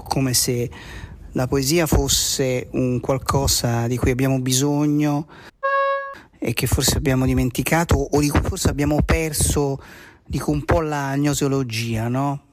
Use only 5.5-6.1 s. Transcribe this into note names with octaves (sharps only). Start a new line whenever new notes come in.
C#5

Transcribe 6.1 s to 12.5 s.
e che forse abbiamo dimenticato o di cui forse abbiamo perso, dico un po' la gnoseologia, no?